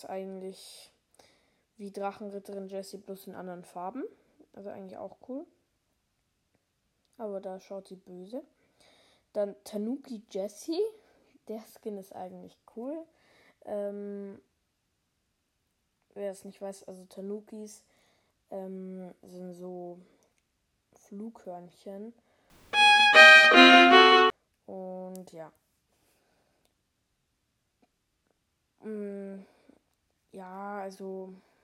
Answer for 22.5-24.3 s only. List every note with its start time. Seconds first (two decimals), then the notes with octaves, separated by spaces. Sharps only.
22.75 G#5
23.14 D#5 G5
23.54 C4 F4
23.91 F#4 A4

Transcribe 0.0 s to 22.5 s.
eigentlich wie Drachenritterin Jessie bloß in anderen Farben. Also eigentlich auch cool. Aber da schaut sie böse. Dann Tanuki Jessie. Der Skin ist eigentlich cool. Ähm, wer es nicht weiß, also Tanukis ähm, sind so Flughörnchen.